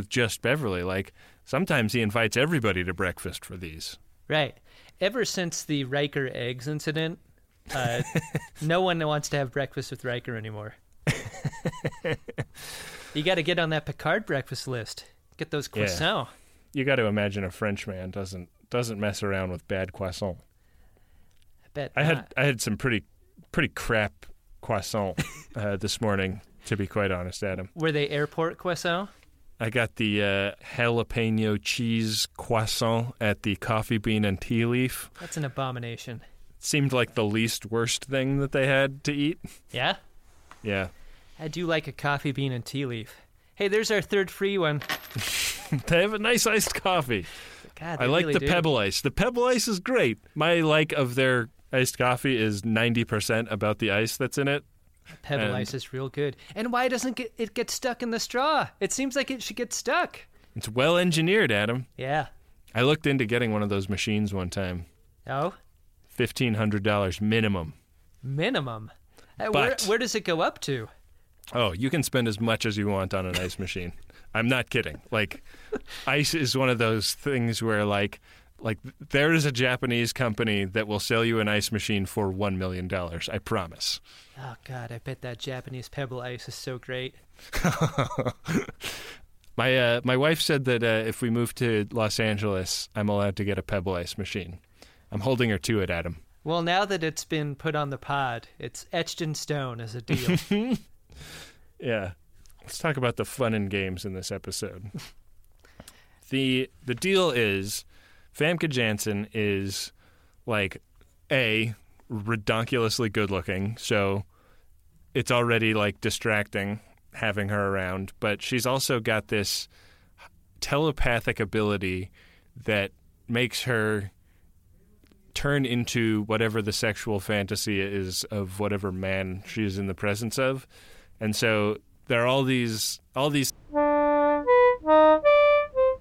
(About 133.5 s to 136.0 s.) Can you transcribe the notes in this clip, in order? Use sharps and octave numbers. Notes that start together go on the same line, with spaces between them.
D4
B4
D#4
D5
C5